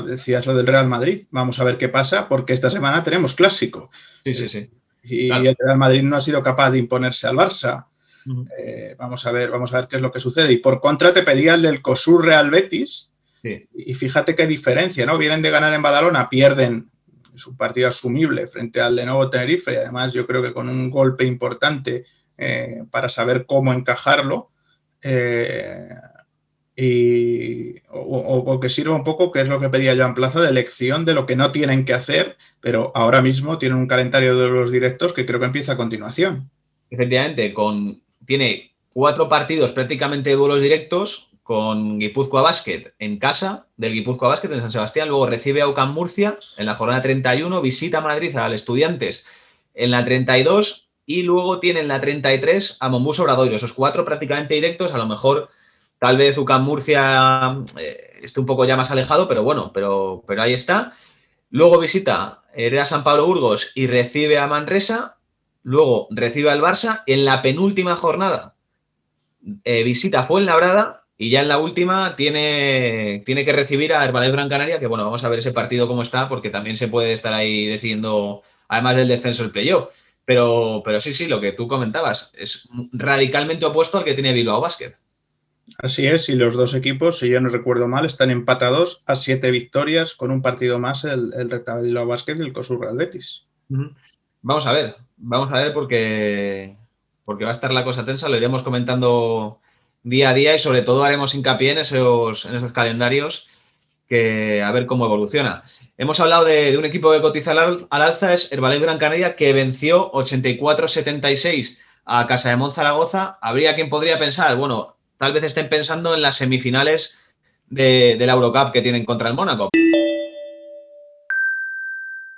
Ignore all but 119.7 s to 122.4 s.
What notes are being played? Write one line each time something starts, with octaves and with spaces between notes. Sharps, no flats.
E4
D5
G6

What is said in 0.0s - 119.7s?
decías lo del Real Madrid. Vamos a ver qué pasa, porque esta semana tenemos clásico. Sí, sí, sí. Y el Real Madrid no ha sido capaz de imponerse al Barça. Eh, vamos, a ver, vamos a ver qué es lo que sucede. Y por contra te pedía el del COSUR Real Betis. Y fíjate qué diferencia, ¿no? Vienen de ganar en Badalona, pierden su partido asumible frente al Lenovo Tenerife y además yo creo que con un golpe importante eh, para saber cómo encajarlo. Eh, y, o, que sirva un poco, que es lo que pedía Joan Plaza, de lección de lo que no tienen que hacer, pero ahora mismo tienen un calendario de los directos que creo que empieza a continuación. Efectivamente, con, tiene cuatro partidos prácticamente duelos directos con Guipúzcoa Basket en casa del Guipúzcoa Basket en San Sebastián, luego recibe a UCAM Murcia en la jornada 31, visita a Madrid al Estudiantes en la 32 y luego tiene en la 33 a Mombus Obradoiro. Esos cuatro prácticamente directos, a lo mejor tal vez UCAM Murcia eh, esté un poco ya más alejado, pero bueno, pero, pero ahí está. Luego visita Hereda San Pablo Burgos y recibe a Manresa. Luego recibe al Barça. En la penúltima jornada eh, visita Fuenlabrada y ya en la última tiene, tiene que recibir a Herbalife Gran Canaria, que bueno, vamos a ver ese partido cómo está, porque también se puede estar ahí decidiendo, además del descenso, el playoff. Pero, pero sí, sí, lo que tú comentabas, es radicalmente opuesto al que tiene Bilbao Basket. Así es, y los dos equipos, si yo no recuerdo mal, están empatados a siete victorias con un partido más el, el Recta Basket y el Cosur Real Betis. Vamos a ver, vamos a ver porque, porque va a estar la cosa tensa, lo iremos comentando día a día y sobre todo haremos hincapié en esos, en esos calendarios que a ver cómo evoluciona. Hemos hablado de, un equipo que cotiza al, alza, es Herbalife Gran Canaria, que venció 84-76 a Casa de Monzaragoza. Habría quien podría pensar, bueno, tal vez estén pensando en las semifinales de, la Eurocup que tienen contra el Mónaco,